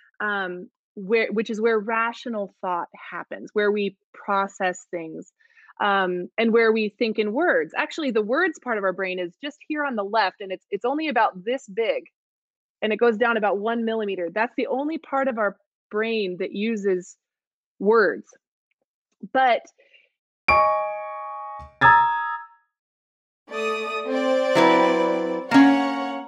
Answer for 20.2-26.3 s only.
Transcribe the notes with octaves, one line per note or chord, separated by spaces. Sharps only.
D#5 G#5 C#6 D7
A#5 D#6 E6 G#6 A6
A3 D5 D#6
C4 C5 D5
F#3 E4 B4
A#3 C#4 C#5 F#5